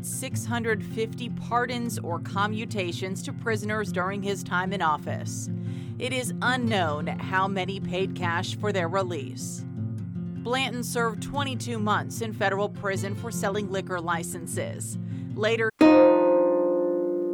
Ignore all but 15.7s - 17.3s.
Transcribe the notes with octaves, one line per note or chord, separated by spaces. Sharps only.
G2 F3 D#4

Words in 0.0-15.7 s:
650 pardons or commutations to prisoners during his time in office. It is unknown how many paid cash for their release. Blanton served 22 months in federal prison for selling liquor licenses. Later,